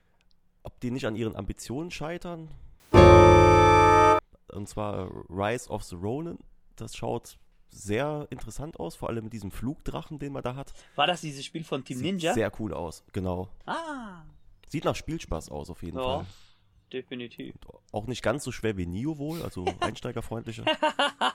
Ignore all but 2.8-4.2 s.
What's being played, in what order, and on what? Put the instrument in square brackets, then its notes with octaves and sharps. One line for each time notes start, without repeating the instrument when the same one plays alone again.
[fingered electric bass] G1 D#2 [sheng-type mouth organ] D#4 A4 D6 [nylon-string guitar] F4 C5 C#5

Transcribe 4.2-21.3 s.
Und zwar Rise of the Ronin. Das schaut sehr interessant aus, vor allem mit diesem Flugdrachen, den man da hat. War das dieses Spiel von Team Sieht Ninja? sehr cool aus, genau. Ah, Sieht nach Spielspaß aus, auf jeden Ja. Fall. definitiv. Auch nicht ganz so schwer wie Nio wohl, also einsteigerfreundlicher.